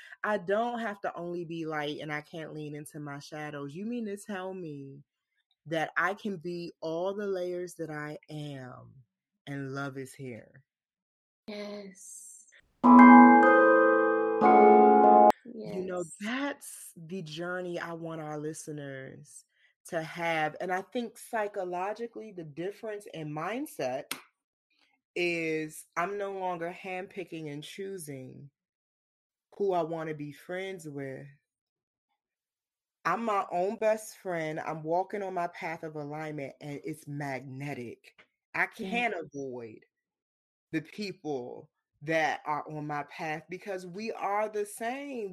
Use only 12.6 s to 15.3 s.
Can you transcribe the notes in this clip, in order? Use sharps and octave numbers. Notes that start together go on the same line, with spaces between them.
A2 E3 B3 B5 C6
G#5 G6 C7
B4 C5 D#6 G6
G#3 A3 C#4 F4 F#5 C#7
A3 D#5 F#5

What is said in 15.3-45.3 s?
Yes. You know, that's the journey I want our listeners to have. And I think psychologically, the difference in mindset is I'm no longer handpicking and choosing who I want to be friends with. I'm my own best friend. I'm walking on my path of alignment and it's magnetic. I mm. can't avoid the people that are on my path because we are the same.